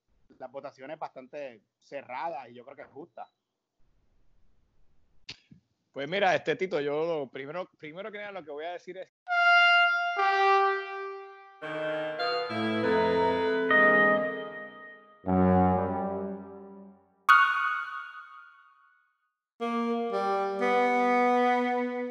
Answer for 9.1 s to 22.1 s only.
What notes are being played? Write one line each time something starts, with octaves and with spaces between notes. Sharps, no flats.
F5
G4
B2 D3 D#3
B2 B4 F5 D#6
A2 E4
F2 G#3 C4 A4 B4 E5 A#5
E2 D3 G#3 A#3 D#5
F#2
G3
C#6 D#6 F6 F#6
A#3
G3
B3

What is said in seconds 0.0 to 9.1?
las votaciones bastante cerradas y yo creo que es justa. Pues mira, este Tito, yo primero, primero que nada lo que voy a decir es